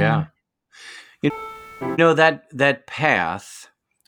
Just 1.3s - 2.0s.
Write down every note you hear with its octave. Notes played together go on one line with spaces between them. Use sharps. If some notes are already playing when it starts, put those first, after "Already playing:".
Already playing: A4
C3 F3 C4 E4 G4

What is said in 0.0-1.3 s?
yeah. You